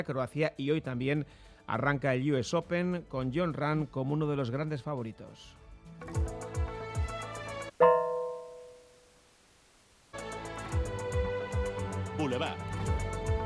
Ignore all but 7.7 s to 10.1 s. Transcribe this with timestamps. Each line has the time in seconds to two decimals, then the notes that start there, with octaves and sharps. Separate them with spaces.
7.80 B4 D#5 E5 A#5 C6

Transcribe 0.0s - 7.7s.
Croacia y hoy también arranca el US Open con John Ram como uno de los grandes favoritos.